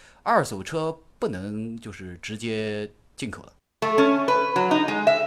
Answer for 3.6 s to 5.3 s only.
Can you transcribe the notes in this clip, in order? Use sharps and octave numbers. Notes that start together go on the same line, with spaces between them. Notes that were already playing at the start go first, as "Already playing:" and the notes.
A3
C#4
B4
F#3
D#4
G#3
E5